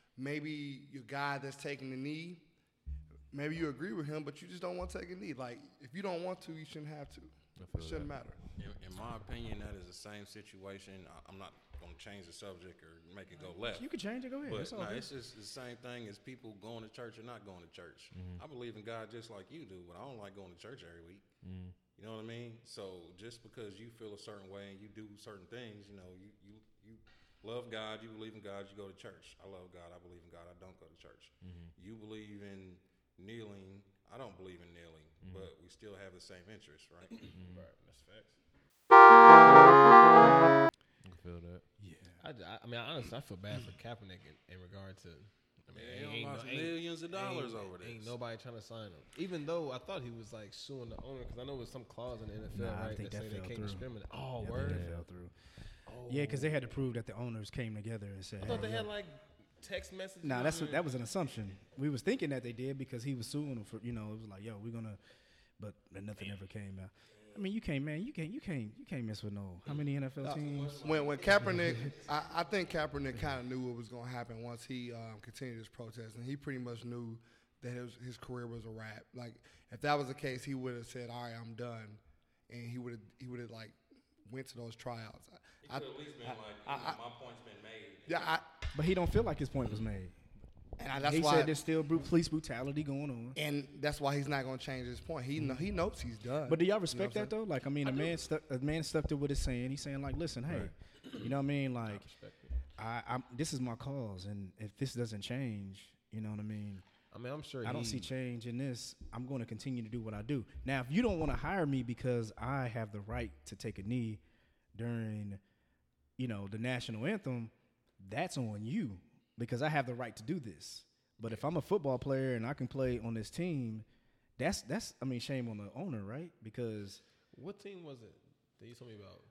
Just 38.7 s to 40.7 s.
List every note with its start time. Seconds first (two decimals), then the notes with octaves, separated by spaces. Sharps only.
38.91 F4 G4 A#4
39.10 A#3
39.28 E3
39.46 C#3
39.54 A#4
39.65 F4 G#4
39.84 A#3
39.90 G4
40.02 E3
40.16 G#4
40.22 C#3
40.41 E4